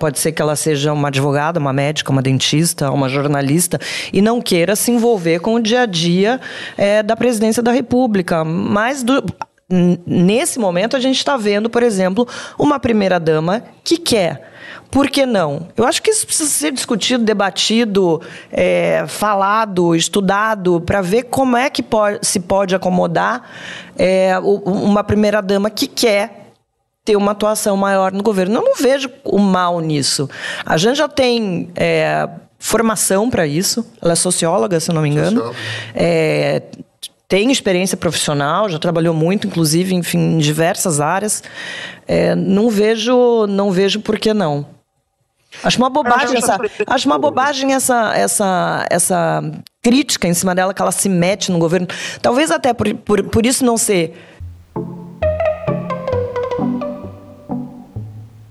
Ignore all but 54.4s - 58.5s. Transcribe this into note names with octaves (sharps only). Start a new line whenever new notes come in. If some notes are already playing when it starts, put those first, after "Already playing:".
Already playing: F2
C#3 F3 A3
F2 D#5
E5
D#5
C#3 F3 A3 D5
C5
C5
G2 B4
B4
C5
B4
D3 G3 B3
D5
G2
D3 G3 B3
A2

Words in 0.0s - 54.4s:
Pode ser que ela seja uma advogada, uma médica, uma dentista, uma jornalista e não queira se envolver com o dia a dia é, da presidência da República. Mas do, nesse momento a gente está vendo, por exemplo, uma primeira dama que quer. Por que não? Eu acho que isso precisa ser discutido, debatido, é, falado, estudado, para ver como é que pode, se pode acomodar é, uma primeira-dama que quer ter uma atuação maior no governo. Eu não vejo o mal nisso. A gente já tem é, formação para isso. Ela é socióloga, se não me engano. É, tem experiência profissional, já trabalhou muito, inclusive, enfim, em diversas áreas. É, não vejo, não vejo por que não. Acho uma bobagem essa, acho uma bobagem essa, essa, essa crítica em cima dela que ela se mete no governo. Talvez até por, por, por isso não ser